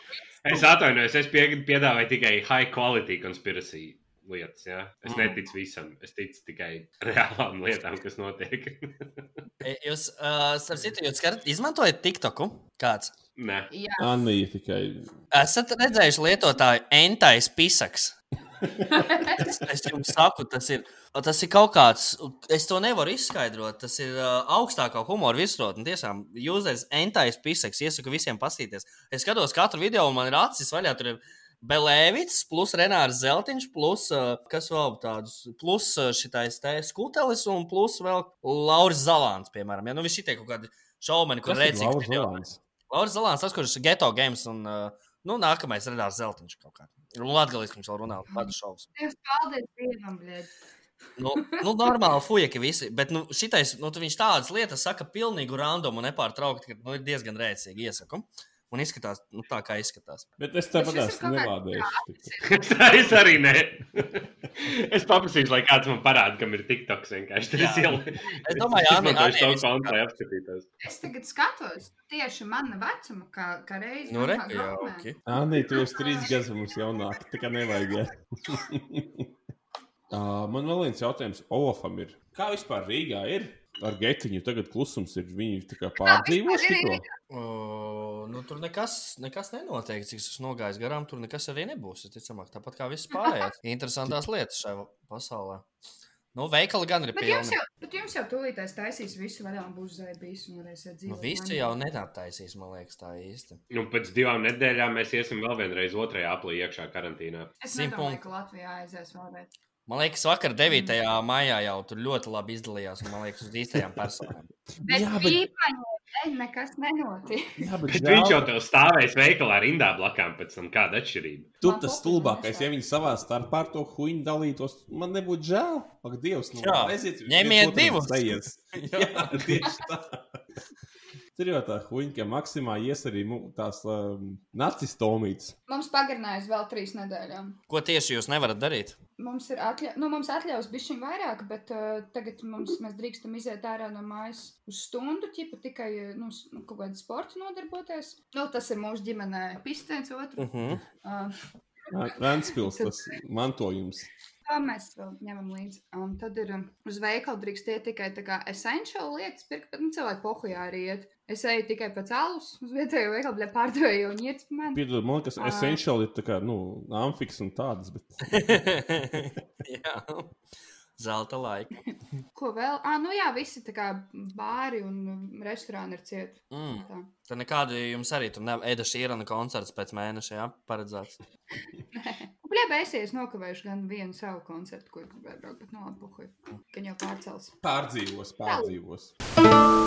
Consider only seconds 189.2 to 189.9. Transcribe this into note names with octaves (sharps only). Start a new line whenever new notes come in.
E4
A3
D4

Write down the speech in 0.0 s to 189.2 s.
Es atvainojos, es pie, piedāvāju tikai high quality conspiracy lietas. Ja? Es Mm. neticu visam. Es ticu tikai reālām lietām, kas notiek. E, jūs, uh, starp citu, jūs skarat, izmantojat TikToku? Kāds? Nē, Anija tikai. Esat redzējuši lietotāju entais pisaks? Es, es jums saku, tas ir, tas ir kaut kāds, es to nevaru izskaidrot. Tas ir uh, augstākā humora virsotne. Tiešām, jūzers entais pisaks, iesaku visiem pastīties. Es skatos katru video, un man ir acis vaļā. Tur ir Belēvits, plus Renārs Zeltiņš, plus uh, kas vēl tādus, plus uh, šitais te skutelis, un plus vēl Lauris Zalāns, piemēram. Ja, nu, visi šitie kaut kādi šaumeni, kur redzīgs Lauris. Zalāns? Lauris Zalāns, tas, kurš ir geto games, un uh, nu, nākamais Renārs Zeltiņš kaut kā. Un Latvijas viņš vēl runā par šovus. Dievs, paldies Dievam, bļēd. Nu, nu, normāli fuja, ka visi. Bet nu, šitais, nu, viņš tādas lietas saka pilnīgi randomu un nepārtraukti, ka nu, ir diezgan rēcīgi iesaku. Un izskatās nu, tā, kā izskatās. Bet es tāpat ir esmu nelādējis. es arī nē. es paprasīšu, lai kāds man parāda, kam ir TikToks vienkārši. Tad es Jā. ielu- Es domāju, Anni savu visu kontu, kā- lai apskatītos. Es tagad skatos tieši mana vecuma, kā, kā reizi. Nu, re, jā, ok. Anija, tu esi trīs gadus mums jaunāka. Tā kā nevajag. ja. uh, man vēl viens jautājums Olafam ir. Kā vispār Rīgā ir? Ar getiņu tagad klusums ir. Viņi pārdzīvojuši ir, ir, tikko. O, nu, tur nekas, nekas nenotiek. Cik esmu nogājis garām, tur nekas arī nebūs. Ticamāk, tāpat kā viss pārējais. Interesantās lietas šajā pasaulē. Nu, veikali gan ir Bet jums pilni. jau, bet jums jau tūlītēs taisīs visu vaļā un būs zēbīs un varēsiet Nu, dzīvot. visu laimīgi. jau nedattaisīs, man liekas, tā īsti. Nu, pēc divām nedēļām mēs iesim vēl vienreiz otrajā aplī iekšā karantīnā. Es nedomāju, punktu. ka Latvijā aizies vēlreiz. Man liekas, vakar 9. maijā jau tur ļoti labi izdalījās, man liekas, uz īstajām personām. Bet, Jā, bet- bet... Īpaņi, nekas nenotiek. Jā, bet Bet viņš jau tev stāvēs veikalā rindā blakām, pēc tam kāda atšķirība. Tur tas stulbākais, ja viņi savā starpā ar to huīņu dalītos, man nebūtu žēl. Ak, Dievs, nu, Jā, aiziet, ņemiet divus. Jā, tieši tā. Tur jau tā huīņa, ka maksimā ies arī mu- tās um, nacistomītes. Mums pagarinājis vēl trīs nedēļām. Ko tieši jūs nevarat darīt? Mums ir atļa... nu, mums atļaus bišķiņ vairāk, bet uh, tagad mums, mēs drīkstam iziet ārā no mājas uz stundu, ķipa tikai uh, nu, s- nu, kaut kādu sportu nodarboties. Nu, tas ir mūsu ģimenē pistēns otru. Uh -huh. Uh, Vēnspils, tas mantojums. Tā mēs vēl ņemam līdzi. Um, tad ir um, uz veikalu drīkst iet tikai tā kā essentiāli lietas, pirkt, bet nu, cilvēki pohujā arī iet. Es eju tikai pēc alus uz vietējo veikalu, bet pārdevēju jau ņiec par mani. Piedod, man liekas, Ā. essentiāli ir tā kā, nu, amfiks un tādas, bet Jā, zelta laika. Ko vēl? Ah, nu jā, visi tā kā bāri un restorāni ir cieti. Mm. Tā. Tad nekādu jums arī tur nav Eda Šīrana koncerts pēc mēneša, jā, paredzēts. Bļā, beigsies nokavējuši gan vienu savu koncertu, ko gribēju braukt, bet no labi, puhuj. Gan jau pārcels. pārdzīvos, pārdzīvos.